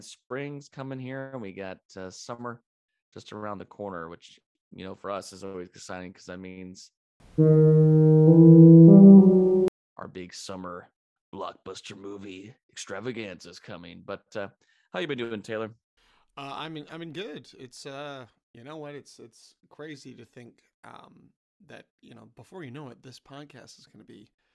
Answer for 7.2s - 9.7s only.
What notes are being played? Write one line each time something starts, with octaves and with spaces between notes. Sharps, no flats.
D#3
E3
G3
F#3